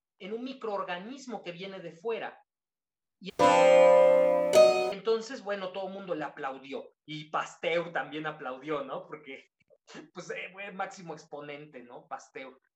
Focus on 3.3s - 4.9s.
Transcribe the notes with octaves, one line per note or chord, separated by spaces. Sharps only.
F3 C4 D4 B4 F5 B5
F#3 D#5